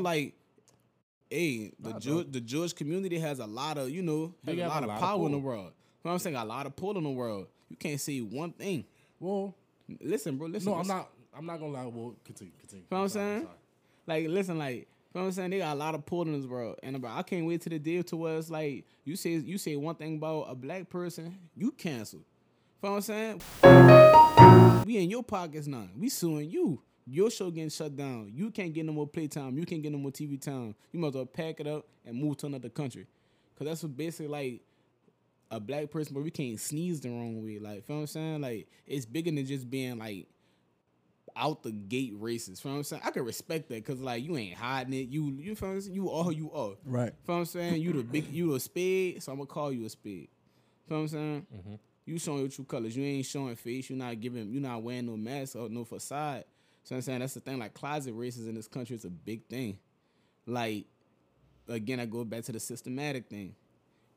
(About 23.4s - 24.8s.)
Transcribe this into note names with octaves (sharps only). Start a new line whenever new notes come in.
C2 C3 F3 C#5
D#5
A#5
A#1 A#2 F#3 A#5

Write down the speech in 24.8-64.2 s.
We in your pockets now. We suing you. Your show getting shut down. You can't get no more playtime. You can't get no more TV time. You as well pack it up and move to another country. Cause that's what basically like a black person, but we can't sneeze the wrong way. Like, feel what I'm saying? Like, it's bigger than just being like out the gate racist. Feel what I'm saying? I can respect that because like you ain't hiding it. You you feel what I'm saying? You are who you are. Right. Feel what I'm saying? You the big you a spade, so I'm gonna call you a spade. Feel what I'm saying? Mm-hmm. You showing your true colors. You ain't showing face. You're not giving. You're not wearing no mask or no facade. So I'm saying that's the thing. Like closet races in this country is a big thing. Like again, I go back to the systematic thing.